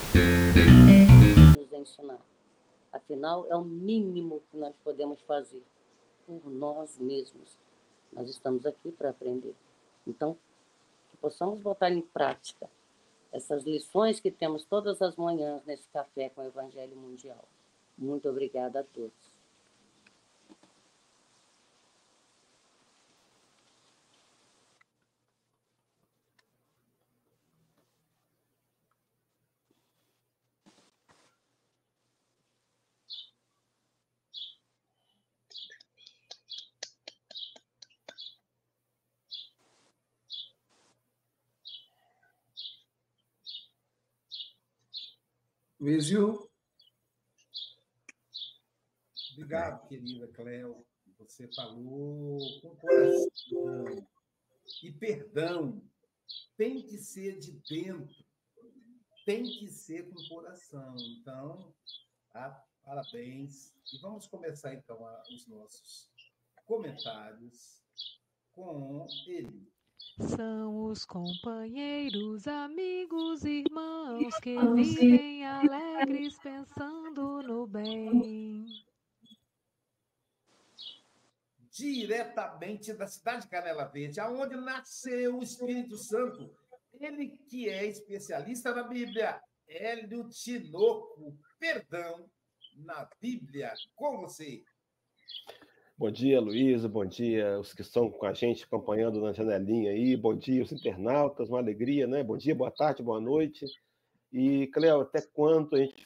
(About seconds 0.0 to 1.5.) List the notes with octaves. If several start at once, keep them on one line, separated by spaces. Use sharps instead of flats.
F2
E2
B1
G3
B1
G#2
D#2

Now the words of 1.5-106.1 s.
nos ensinar. Afinal, é o mínimo que nós podemos fazer por nós mesmos. Nós estamos aqui para aprender. Então, que possamos botar em prática essas lições que temos todas as manhãs nesse café com o Evangelho Mundial. Muito obrigada a todos. Luizio. Obrigado, querida Cléo. Você falou com coração. E perdão tem que ser de dentro, tem que ser com coração. Então, tá? parabéns. E vamos começar, então, os nossos comentários com ele. São os companheiros, amigos, irmãos que vivem alegres pensando no bem. Diretamente da cidade de Canela Verde, aonde nasceu o Espírito Santo, ele que é especialista na Bíblia, Hélio Tinoco, perdão, na Bíblia, com você. Bom dia, Luísa. Bom dia, os que estão com a gente acompanhando na janelinha aí. Bom dia, os internautas. Uma alegria, né? Bom dia, boa tarde, boa noite. E, Cleo, até quando a gente